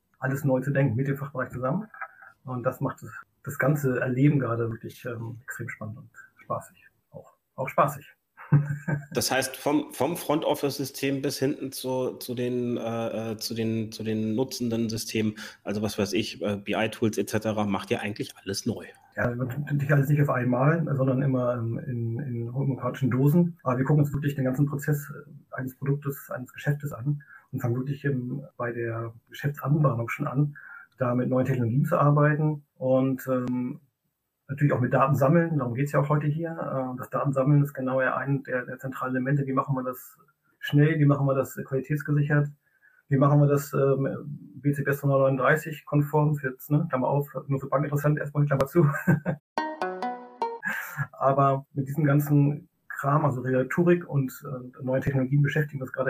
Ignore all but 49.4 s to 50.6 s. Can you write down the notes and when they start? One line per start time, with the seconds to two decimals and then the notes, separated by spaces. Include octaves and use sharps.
49.58 D#4
49.82 F#3
50.02 B3
50.42 A#4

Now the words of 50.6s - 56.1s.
Aber mit diesem ganzen Kram, also Regulatorik und äh, neuen Technologien beschäftigen wir uns gerade